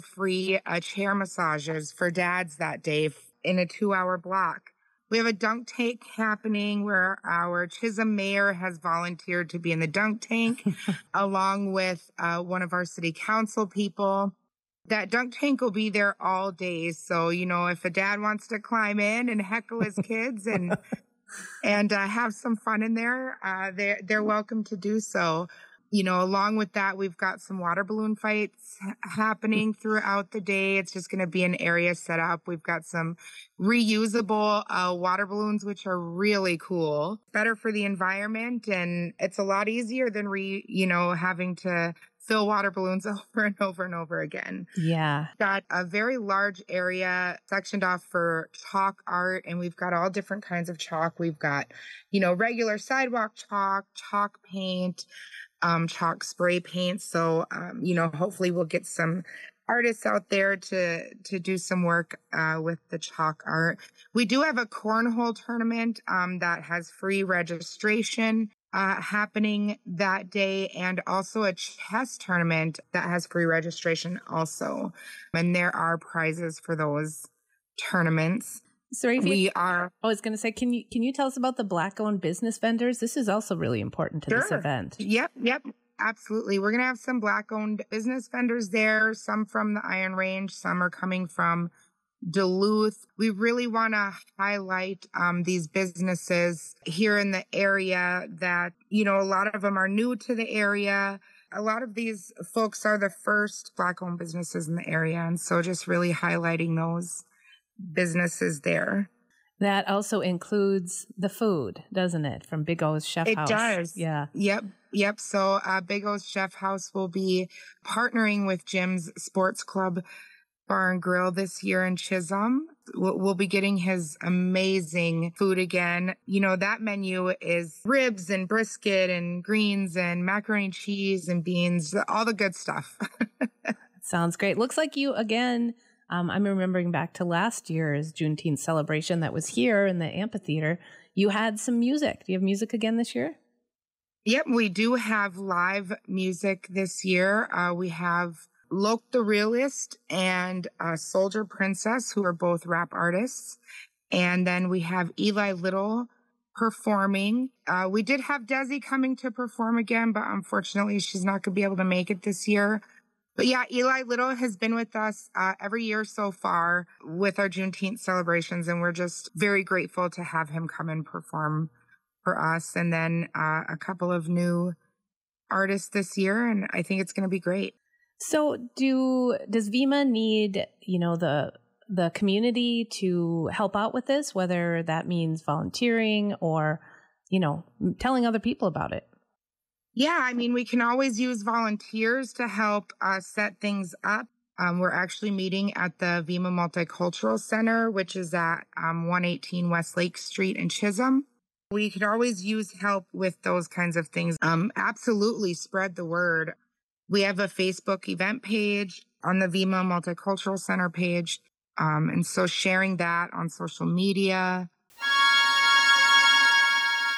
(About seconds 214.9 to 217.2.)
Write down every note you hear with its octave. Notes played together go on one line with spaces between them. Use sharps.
A#5 C#6 F6 G#6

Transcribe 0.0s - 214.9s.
free uh, chair massages for dads that day in a two hour block. We have a dunk tank happening where our Chisholm mayor has volunteered to be in the dunk tank along with uh, one of our city council people. That dunk tank will be there all day. So, you know, if a dad wants to climb in and heckle his kids and, and uh, have some fun in there, uh, they're, they're welcome to do so you know, along with that, we've got some water balloon fights happening throughout the day. It's just going to be an area set up. We've got some reusable uh, water balloons, which are really cool. Better for the environment, and it's a lot easier than re, you know, having to fill water balloons over and over and over again. Yeah. Got a very large area sectioned off for chalk art and we've got all different kinds of chalk. We've got, you know, regular sidewalk chalk, chalk paint, um, chalk spray paint. So, um, you know, hopefully we'll get some artists out there to to do some work uh, with the chalk art. We do have a cornhole tournament um, that has free registration uh, happening that day, and also a chess tournament that has free registration also. And there are prizes for those tournaments. Sorry, we are. I was going to say, can you can you tell us about the black-owned business vendors? This is also really important to sure. this event. Yep, yep, absolutely. We're going to have some black-owned business vendors there. Some from the Iron Range, some are coming from Duluth. We really want to highlight um, these businesses here in the area that you know a lot of them are new to the area. A lot of these folks are the first black-owned businesses in the area, and so just really highlighting those businesses there. That also includes the food, doesn't it? From Big O's Chef it House. It does. Yeah. Yep. Yep. So, uh, Big O's Chef House will be partnering with Jim's Sports Club Bar and Grill this year in Chisholm. We'll, we'll be getting his amazing food again. You know, that menu is ribs and brisket and greens and macaroni and cheese and beans, all the good stuff. Sounds great. Looks like you again um, I'm remembering back to last year's Juneteenth celebration that was here in the amphitheater. You had some music. Do you have music again this year? Yep, we do have live music this year. Uh, we have Loke the Realist and uh, Soldier Princess, who are both rap artists. And then we have Eli Little performing. Uh, we did have Desi coming to perform again, but unfortunately she's not going to be able to make it this year. But yeah, Eli Little has been with us uh, every year so far with our Juneteenth celebrations, and we're just very grateful to have him come and perform for us. And then uh, a couple of new artists this year, and I think it's going to be great. So, do does VEMA need you know the the community to help out with this, whether that means volunteering or you know telling other people about it? Yeah, I mean, we can always use volunteers to help uh, set things up. Um, we're actually meeting at the VEMA Multicultural Center, which is at um, 118 West Lake Street in Chisholm. We could always use help with those kinds of things. Um, absolutely spread the word. We have a Facebook event page on the VEMA Multicultural Center page. Um, and so sharing that on social media